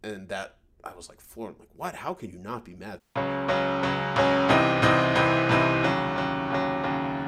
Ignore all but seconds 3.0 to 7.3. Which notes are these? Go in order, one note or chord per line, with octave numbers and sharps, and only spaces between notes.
C#2 C#3 F#3 C#4
C#2 C#3 F#3 C#4
C#2 C#3 F#3 C#4
C#2 C#3 F#3 C#4
C2 C3 E3 C4 D#4
C2 C3 E3 C4 D#4
C2 C3 E3 C4 D#4
C2 C3 E3 C4 D#4
D#2 C#3 F#3
D#2 C#3 F#3
D#2 C#3 F#3
D#2 C#3 F#3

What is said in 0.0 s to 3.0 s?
And that I was like floored. I'm like, "What? How can you not be mad?